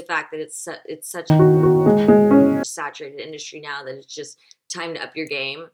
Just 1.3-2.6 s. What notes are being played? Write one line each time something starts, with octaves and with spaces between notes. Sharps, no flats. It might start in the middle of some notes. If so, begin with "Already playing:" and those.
Already playing: D#3
F#4
F#4
G#3
G#3
C#4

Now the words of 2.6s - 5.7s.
a saturated industry now that it's just time to up your game